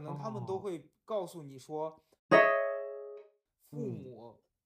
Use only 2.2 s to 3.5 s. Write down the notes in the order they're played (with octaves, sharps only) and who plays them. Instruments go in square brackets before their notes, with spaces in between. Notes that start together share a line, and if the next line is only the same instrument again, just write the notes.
[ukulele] G#4 C#5 D#5 E5